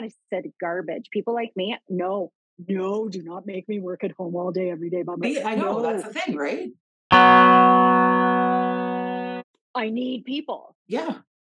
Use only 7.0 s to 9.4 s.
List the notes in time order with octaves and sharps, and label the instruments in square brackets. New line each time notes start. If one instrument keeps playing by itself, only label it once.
[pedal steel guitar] F#3 B3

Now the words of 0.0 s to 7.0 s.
I said, garbage. People like me, no, no, do not make me work at home all day, every day by myself. I know, that's the thing, right?